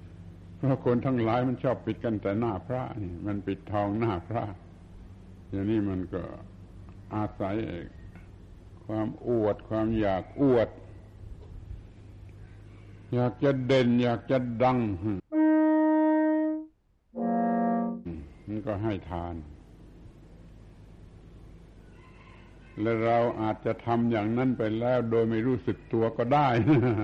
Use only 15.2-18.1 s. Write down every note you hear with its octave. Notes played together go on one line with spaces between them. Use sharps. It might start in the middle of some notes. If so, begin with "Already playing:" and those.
D#4
E2 F3 F#3 A#3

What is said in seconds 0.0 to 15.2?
เพราะคนทั้งหลายมันชอบปิดกันแต่หน้าพระนี่มันปิดทองหน้าพระอย่างนี้มันก็อาศัยความอวดความอยากอวดอยากจะเด่น อยากจะดัง